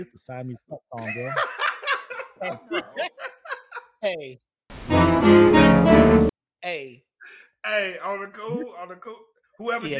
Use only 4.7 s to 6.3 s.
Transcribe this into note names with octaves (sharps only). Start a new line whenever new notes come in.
F2 C3 E3 D#4
G#2 F3 G#3 D4
D2 C#3 F3 D#4
D#2 D3 F#3 A3 E4